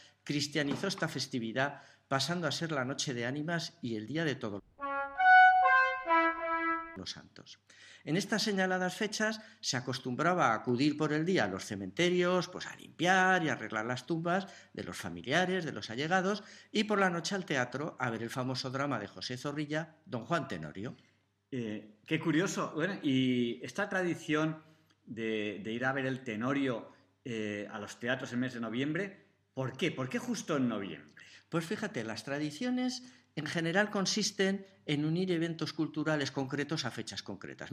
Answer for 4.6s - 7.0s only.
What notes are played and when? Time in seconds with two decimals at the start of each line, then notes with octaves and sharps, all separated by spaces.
4.80 C#4
5.18 F#5
5.63 C5
6.07 E4
6.39 E4